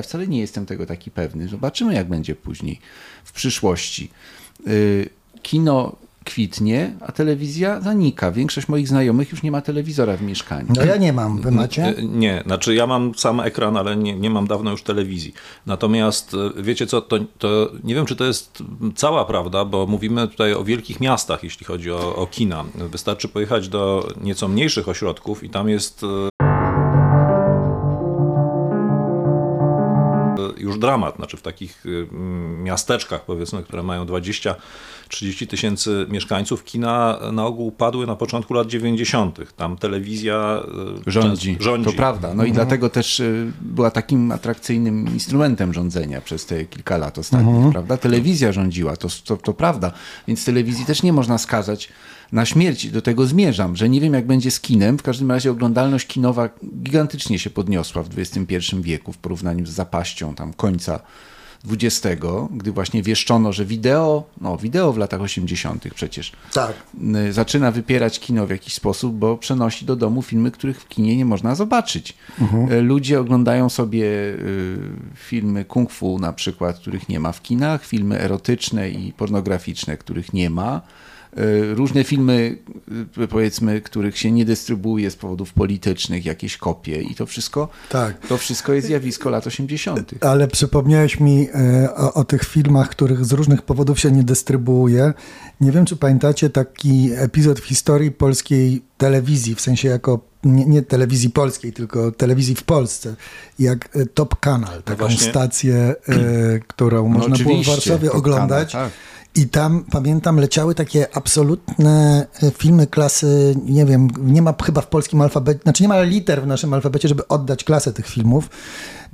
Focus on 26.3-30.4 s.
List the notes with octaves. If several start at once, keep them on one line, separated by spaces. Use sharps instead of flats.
G1
F#2
G1
G1
D3
G3
G1
G1
D3
F3
D3
D3
F3
G#3
D3
F3
D3
F3
D3
G#3
D3
G#3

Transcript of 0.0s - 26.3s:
Ja wcale nie jestem tego taki pewny. Zobaczymy, jak będzie później, w przyszłości. Y, Kino kwitnie, a telewizja zanika. Większość moich znajomych już nie ma telewizora w mieszkaniu. no ja nie mam, wy macie? E, Nie, znaczy ja mam sam ekran, ale nie, nie mam dawno już telewizji. Natomiast e, wiecie co, to, to nie wiem, czy to jest cała prawda, bo mówimy tutaj o wielkich miastach, jeśli chodzi o, o kina. Wystarczy pojechać do nieco mniejszych ośrodków i tam jest e,